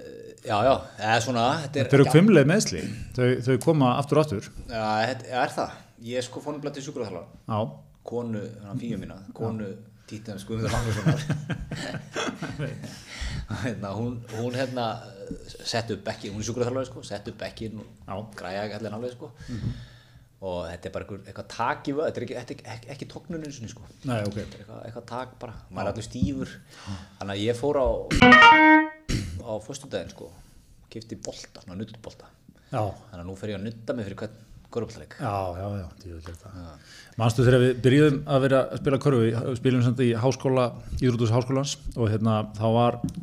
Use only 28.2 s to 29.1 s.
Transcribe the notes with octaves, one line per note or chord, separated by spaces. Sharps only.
B3
D#5
A#4
D#4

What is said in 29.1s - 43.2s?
á föstudaginn sko, kifti bolta, svona nuttbolta Já, þannig að nú fer ég að nutta mig fyrir hvern korfballleik já, já, já, djúvill það. Manstu þegar við byrjuðum að vera að spila körfu, við spilum samt í háskóla, Íðrútus háskólans og hérna þá var